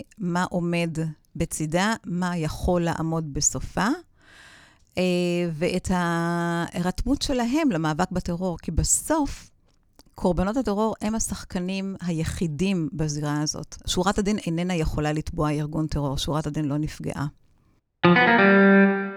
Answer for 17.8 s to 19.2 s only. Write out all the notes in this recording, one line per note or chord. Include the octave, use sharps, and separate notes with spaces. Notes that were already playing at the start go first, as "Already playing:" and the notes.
F3
B3
A#3
G3